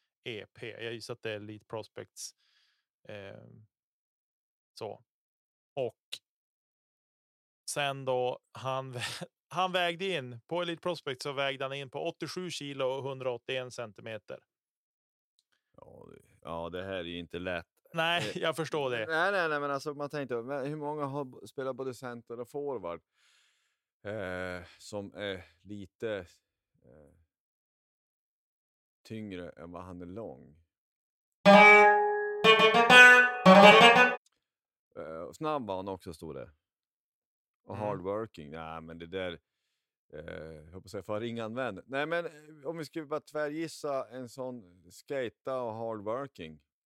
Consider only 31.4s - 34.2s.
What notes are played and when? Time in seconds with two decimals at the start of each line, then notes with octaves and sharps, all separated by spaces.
31.46 G3
31.53 G#3
32.44 A3
32.59 A3
32.74 A#3
32.90 B3
33.46 F#3
33.55 G3
33.63 G#3
33.71 A3
33.81 A#3
33.96 B3